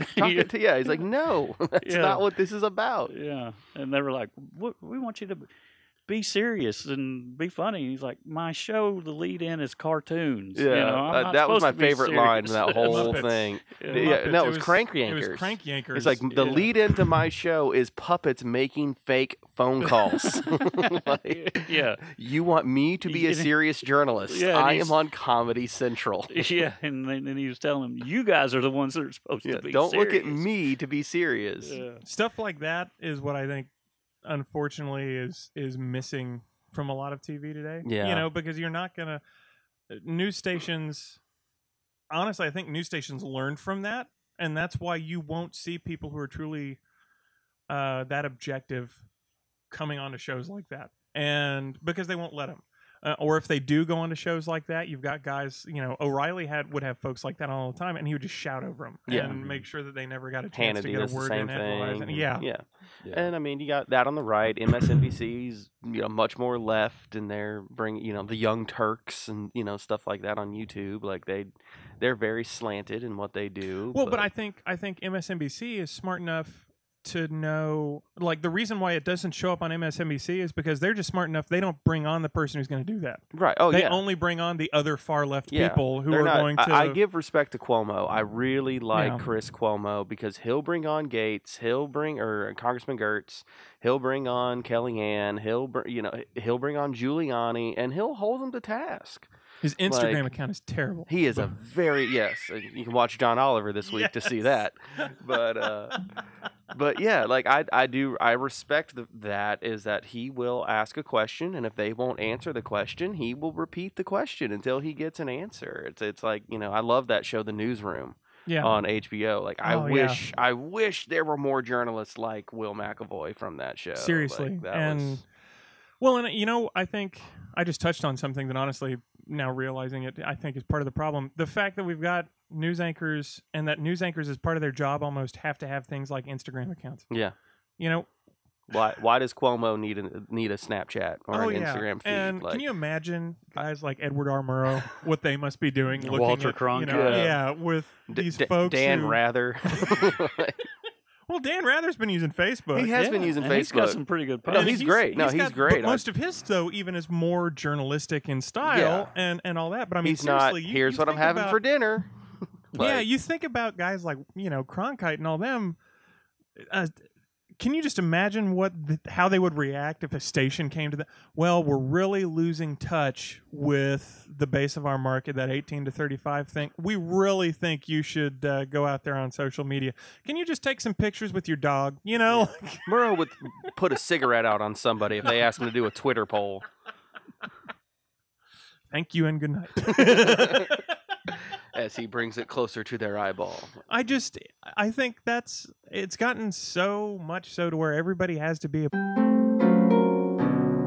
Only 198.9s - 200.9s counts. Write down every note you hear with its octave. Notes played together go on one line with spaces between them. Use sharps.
G3 G5
A3 C4
F#3 A3 C#4 F4 B4 C5
A#4
D2 B2 D3 C#4 D5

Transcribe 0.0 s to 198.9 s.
book. Talk Yeah. to, yeah, he's like, no, that's Yeah. not what this is about. "Yeah," and they were like, We want you to." Be serious and be funny. He's like, my show, the lead in is cartoons. Yeah, you know, uh, that was my to be favorite line in that whole Muppets. thing. Yeah. Yeah, Muppets. no, it was Crank It was Yankers. Crank Yankers. It's like the Yeah. lead into my show is puppets making fake phone calls. Like, yeah, you want me to be a serious journalist? Yeah, I am on Comedy Central. yeah, and then he was telling them, "You guys are the ones that are supposed Yeah, to be. don't look at me to be serious. Yeah. stuff like that is what I think, unfortunately, is is missing from a lot of TV today. Yeah. you know, because you're not gonna news stations. Honestly, I think news stations learned from that, and that's why you won't see people who are truly uh, that objective coming onto shows like that, and because they won't let them. Uh, or if they do go onto shows like that, you've got guys. You know, O'Reilly had would have folks like that all the time, and he would just shout over them Yeah. and make sure that they never got a chance to get does a the word same in thing. And yeah, yeah. Yeah. And I mean, you got that on the right. MSNBC's you know much more left, and they're bring you know the Young Turks and you know stuff like that on YouTube. Like they, they're very slanted in what they do. Well, but, I think I think MSNBC is smart enough to know like the reason why it doesn't show up on MSNBC is because they're just smart enough they don't bring on the person who's going to do that. right. Oh they yeah. They only bring on the other far left Yeah, people who They're are not- going to I, I give respect to Cuomo. I really like Yeah. Chris Cuomo because he'll bring on Gates, he'll bring or Congressman Gertz, he'll bring on Kellyanne, he'll br- you know he'll bring on Giuliani, and he'll hold them to task. His Instagram like, account is terrible. He is a very yes. You can watch John Oliver this week to see that. But uh, but yeah, like I I do I respect the, that is that he will ask a question, and if they won't answer the question, he will repeat the question until he gets an answer. It's it's like you know I love that show, The Newsroom yeah. on HBO. Like I Oh, yeah. wish I wish there were more journalists like Will McAvoy from that show. Like, Seriously. that and was, well, and uh, you know, I think I just touched on something that honestly, now realizing it, I think is part of the problem. The fact that we've got news anchors and that news anchors as part of their job almost have to have things like Instagram accounts. yeah. You know, Why why does Cuomo need a need a Snapchat or oh an yeah. Instagram feed? And like, can you imagine guys like Edward R. Murrow what they must be doing? Looking Walter at, you know, Cronkite. yeah, with D- these D- folks. Dan who, Rather. Well, Dan Rather's been using Facebook. he has been using and He's got Facebook. some pretty good No, posts. And he's great. No, he's got- great. Most of his though, even is more journalistic in style Yeah. and and all that. But I mean, He's not. seriously, you- Here's you what I'm having about- for dinner. yeah, you think about guys like you know Cronkite and all them. Uh, can you just imagine what the, how they would react if a station came to the well we're really losing touch with the base of our market that 18 to 35 thing. We really think you should uh, go out there on social media. Can you just take some pictures with your dog you know? Murrow would put a cigarette out on somebody if they asked him to do a Twitter poll. thank you and good night as he brings it closer to their eyeball. I just I think that's it's gotten so much so to where everybody has to be a